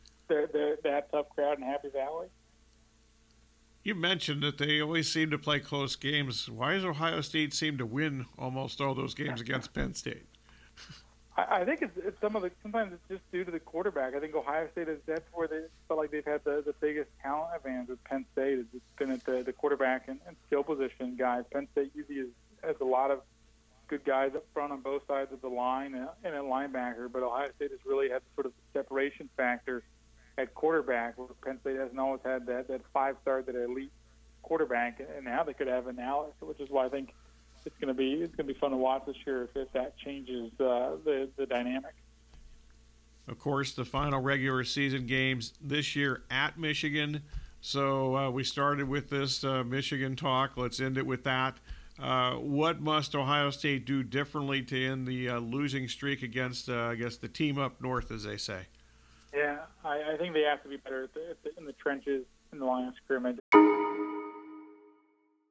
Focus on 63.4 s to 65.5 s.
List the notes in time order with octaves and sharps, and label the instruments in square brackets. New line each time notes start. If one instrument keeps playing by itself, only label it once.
[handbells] D#4 G#4 B5 C#7